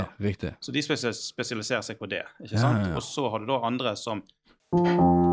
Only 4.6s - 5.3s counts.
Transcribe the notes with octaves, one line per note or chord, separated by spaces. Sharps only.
F3
F2